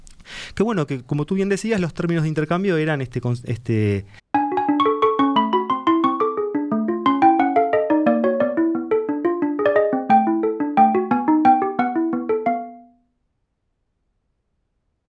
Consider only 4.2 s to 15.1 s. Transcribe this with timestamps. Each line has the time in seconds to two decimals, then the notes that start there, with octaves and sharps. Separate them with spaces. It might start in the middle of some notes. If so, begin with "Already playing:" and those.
4.34 D4 G#5
4.52 F#4
4.57 G#5
4.69 D4
4.80 C#6
4.86 A4
5.02 A4 C#6
5.19 C#4 C#6
5.36 A3 B5
5.53 F#4 B5
5.70 C4 C6
5.87 E4 C6
6.04 C4 C#6
6.20 A4 D6
6.37 G#4
6.55 D4
6.72 A3
6.88 F4
7.06 C#4 C6
7.22 E4 G5
7.39 C#4 F#5
7.56 A4 F5
7.73 A4 D#5
7.90 D#4 D5
8.06 A#3 D5
8.24 F#4 C#5
8.40 B3 D5
8.57 E4
8.75 B3
8.91 A4
9.09 D4
9.25 F4
9.42 D4
9.59 G#4
9.66 D5
9.76 G#4 D#5
9.93 C4
10.09 A3 G5
10.27 E4
10.43 A4
10.60 D4
10.77 A3 G5
10.95 F#4
11.11 B3 G#5
11.28 D#4
11.45 B3 G5
11.62 G4
11.79 B3 F#5
11.96 E4
12.13 B3
12.29 A4
12.46 B3 F5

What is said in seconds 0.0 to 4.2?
Que bueno, que como tú bien decías, los términos de intercambio eran este, este,